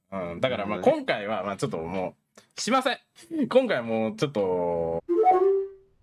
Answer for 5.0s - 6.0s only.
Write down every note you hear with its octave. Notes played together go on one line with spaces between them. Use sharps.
F4
A4
F#5
F#4
G4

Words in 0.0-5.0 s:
うん。だからまあ今回は、まあちょっともう、しません。今回はもうちょっと、